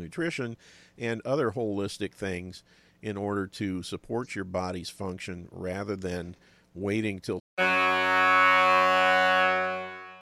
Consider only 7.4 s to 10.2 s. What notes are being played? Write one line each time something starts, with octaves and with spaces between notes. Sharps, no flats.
F#2 F#3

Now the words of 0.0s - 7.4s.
nutrition and other holistic things in order to support your body's function rather than waiting till